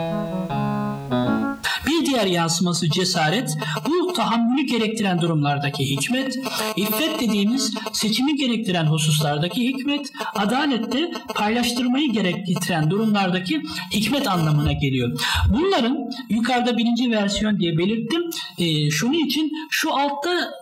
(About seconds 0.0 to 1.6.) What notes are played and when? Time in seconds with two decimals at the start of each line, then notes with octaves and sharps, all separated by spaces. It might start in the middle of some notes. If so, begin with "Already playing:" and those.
Already playing: E3
0.10 G#3
0.30 F#3
0.50 C#3 G#3
1.10 B2 B3
1.25 A2 C#4
1.41 C#4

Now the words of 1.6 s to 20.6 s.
Bir diğer yansıması cesaret. Bu tahammülü gerektiren durumlardaki hikmet. İffet dediğimiz seçimi gerektiren hususlardaki hikmet. Adalette paylaştırmayı gerektiren durumlardaki hikmet anlamına geliyor. Bunların yukarıda birinci versiyon diye belirttim. E, şunun için şu altta